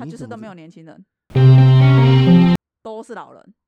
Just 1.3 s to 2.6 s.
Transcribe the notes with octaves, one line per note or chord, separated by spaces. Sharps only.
C3 C4
C4
C#4
A#3
C4
F3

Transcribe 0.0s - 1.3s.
他就是都没有年轻人，